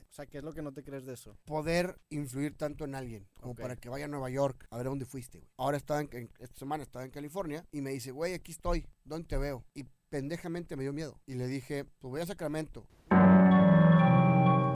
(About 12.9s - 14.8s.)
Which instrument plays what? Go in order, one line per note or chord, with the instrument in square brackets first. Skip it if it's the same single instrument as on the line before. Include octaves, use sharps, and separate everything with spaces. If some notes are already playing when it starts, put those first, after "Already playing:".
[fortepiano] F#2 [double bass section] E3 G3 [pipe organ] D5 F#5
[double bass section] G#2 E3 [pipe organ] D5 C#6
[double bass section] C3 D#3 [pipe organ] F3 G5 C#6